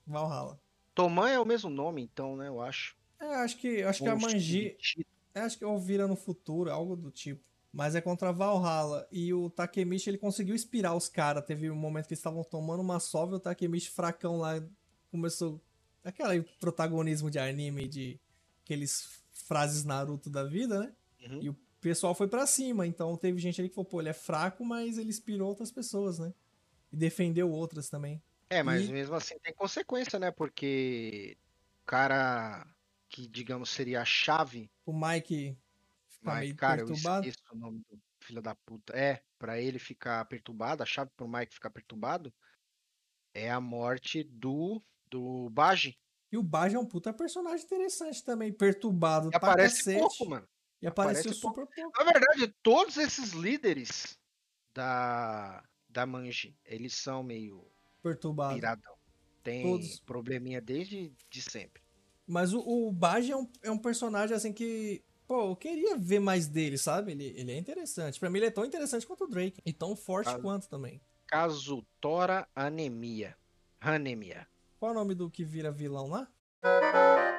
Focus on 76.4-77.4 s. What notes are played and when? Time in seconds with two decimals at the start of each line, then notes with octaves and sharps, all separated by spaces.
76.64 F#3 B4
76.81 D#4 D5 B5
76.93 F#3 C#4 A4 B4
77.16 F4 G4 D5 D#5